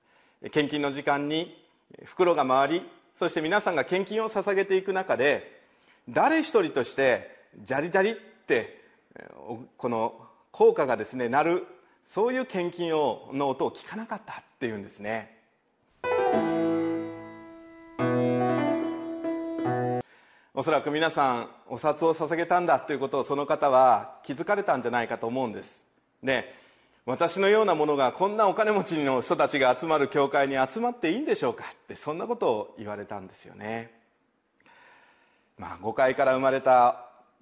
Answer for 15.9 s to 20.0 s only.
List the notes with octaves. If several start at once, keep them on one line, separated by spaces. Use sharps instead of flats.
B4
A4
G4
F#4
A2 E3 E4
B2 E4
F#4
E4
D4
E4
E4
E4
E4
B2 F#4